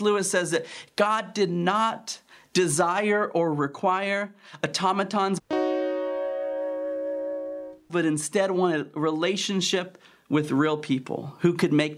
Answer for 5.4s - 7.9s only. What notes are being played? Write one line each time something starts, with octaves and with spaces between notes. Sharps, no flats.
D#4 F#4 C#5